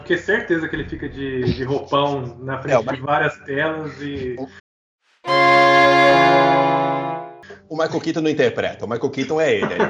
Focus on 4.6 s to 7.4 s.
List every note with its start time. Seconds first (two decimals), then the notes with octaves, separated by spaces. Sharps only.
5.29 C#3 F4 C#5 C6
6.08 E3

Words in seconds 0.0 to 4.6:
Porque certeza que ele fica de, de roupão na frente É, o Ma- de várias telas e.